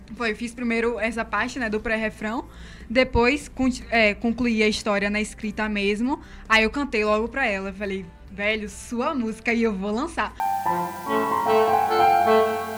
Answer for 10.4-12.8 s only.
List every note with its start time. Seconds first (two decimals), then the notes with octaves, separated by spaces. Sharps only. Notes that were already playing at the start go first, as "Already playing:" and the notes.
Already playing: G5 A5
10.66 F3 A5 B5
11.06 A3 C#4 C#6
11.15 C6
11.23 B5
11.31 A#5 C6
11.46 A3 F5 G5
11.68 G5
11.73 F#5 G#5
11.86 D4 F4 A4
11.99 F5 G5
12.26 A3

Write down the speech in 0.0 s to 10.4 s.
Foi, fiz primeiro essa parte, né, do pré-refrão. Depois é, concluí a história na escrita mesmo. Aí eu cantei logo pra ela. Falei, velho, sua música e eu vou lançar.